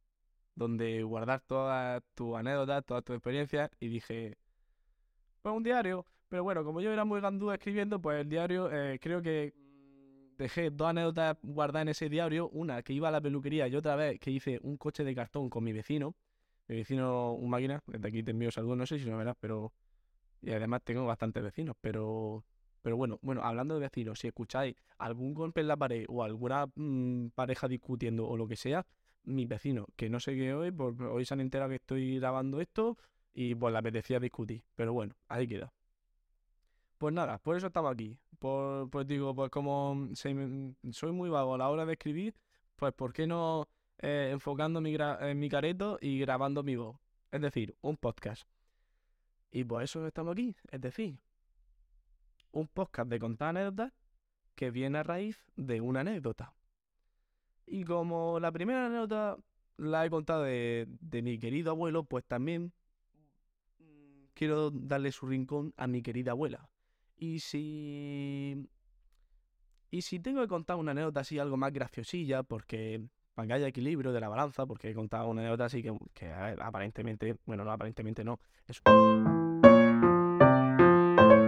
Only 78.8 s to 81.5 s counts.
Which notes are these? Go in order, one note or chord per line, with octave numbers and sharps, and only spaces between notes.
A2 C5
E3
A#2 C#5
F3
C3 D5
F3
A2 C5
C#5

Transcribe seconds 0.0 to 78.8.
donde guardar todas tus anécdotas, todas tus experiencias, y dije, pues un diario. Pero bueno, como yo era muy gandú escribiendo, pues el diario eh, creo que dejé dos anécdotas guardadas en ese diario. Una que iba a la peluquería y otra vez que hice un coche de cartón con mi vecino. Mi vecino, un máquina, desde aquí te envío saludos, no sé si lo verás, pero... Y además tengo bastantes vecinos, pero... Pero bueno, bueno, hablando de vecinos, si escucháis algún golpe en la pared o alguna mm, pareja discutiendo o lo que sea, mis vecinos, que no sé qué hoy, pues hoy se han enterado que estoy grabando esto y pues le apetecía discutir. Pero bueno, ahí queda. Pues nada, por eso estaba aquí. Por, pues digo, pues como soy muy vago a la hora de escribir, pues ¿por qué no eh, enfocando mi, en mi careto y grabando mi voz? Es decir, un podcast. Y por eso estamos aquí. Es decir, un podcast de contar anécdotas que viene a raíz de una anécdota. Y como la primera anécdota la he contado de, de mi querido abuelo, pues también quiero darle su rincón a mi querida abuela. Y si. Y si tengo que contar una anécdota así, algo más graciosilla, porque. Para que haya equilibrio de la balanza, porque he contado una anécdota así que, que aparentemente. Bueno, no, aparentemente no. Es